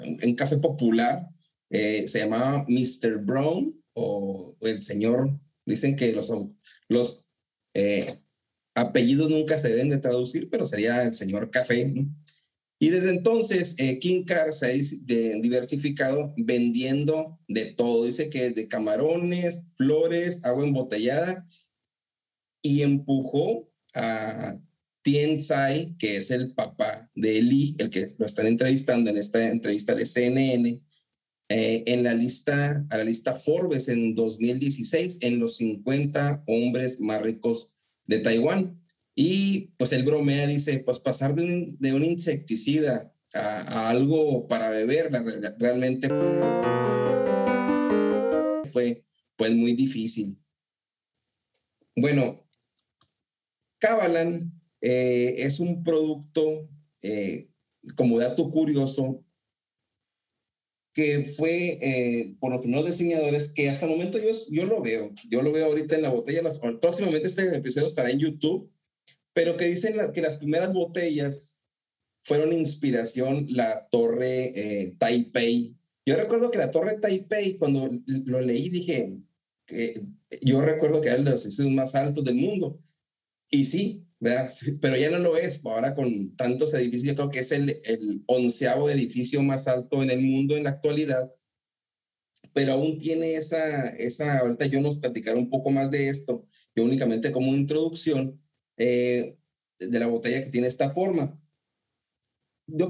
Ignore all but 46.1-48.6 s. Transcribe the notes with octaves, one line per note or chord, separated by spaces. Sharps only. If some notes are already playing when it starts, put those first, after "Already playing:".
Already playing: D3 C5
F3
A#3
B2 B4
G#3
C4
G3
B3
D4
G#3 A#4
C4
A#4
D#4
C5